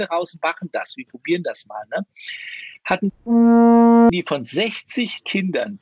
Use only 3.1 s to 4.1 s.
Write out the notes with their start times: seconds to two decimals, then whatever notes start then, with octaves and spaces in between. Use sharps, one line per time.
3.28 A#3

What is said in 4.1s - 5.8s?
die von 60 Kindern,